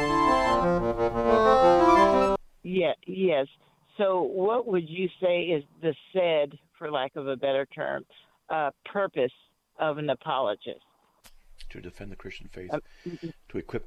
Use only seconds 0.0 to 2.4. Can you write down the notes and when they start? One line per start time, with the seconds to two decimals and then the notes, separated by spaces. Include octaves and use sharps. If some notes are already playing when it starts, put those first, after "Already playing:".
Already playing: D3 A5 C6
0.10 E4
0.27 C4
0.43 A#2
0.61 F3
0.77 A#2
0.95 A#2
1.11 A#2
1.28 A3
1.45 C4
1.61 F3
1.79 E4
1.88 D6
1.95 G3 A5 C6
2.12 C4
2.21 E6